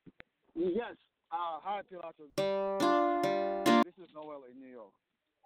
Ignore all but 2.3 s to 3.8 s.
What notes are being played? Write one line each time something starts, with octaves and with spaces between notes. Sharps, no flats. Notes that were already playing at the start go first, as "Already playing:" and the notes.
G3
D4 F4
G3
A#3 D4 F4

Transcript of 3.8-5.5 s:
This is Noel in New York.